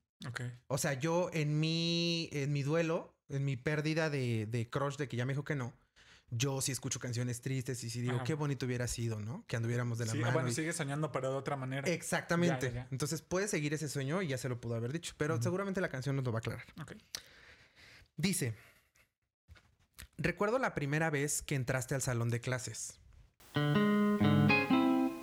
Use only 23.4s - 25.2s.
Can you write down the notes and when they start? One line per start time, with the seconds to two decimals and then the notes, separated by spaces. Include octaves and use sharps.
23.56 D3
23.75 G#3
24.21 G#2 D3
24.49 C#4 G#4 C5 G#5
24.71 C4 E4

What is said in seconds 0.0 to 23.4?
Ok. O sea, yo en mi, en mi duelo, en mi pérdida de, de crush de que ya me dijo que no, yo sí escucho canciones tristes y sí digo, Ajá. qué bonito hubiera sido, ¿no? Que anduviéramos de la Sí, mano. bueno, y- sigue soñando, pero de otra manera. Exactamente. Ya, ya, ya. Entonces puede seguir ese sueño y ya se lo pudo haber dicho, pero seguramente la canción nos lo va a aclarar. Ok. Dice, recuerdo la primera vez que entraste al salón de clases.